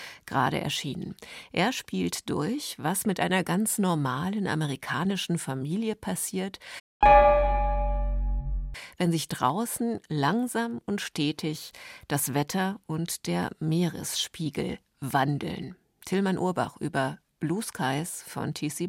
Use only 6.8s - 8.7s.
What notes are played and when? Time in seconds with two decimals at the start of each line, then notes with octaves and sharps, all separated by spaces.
7.03 F#1 D5 G#5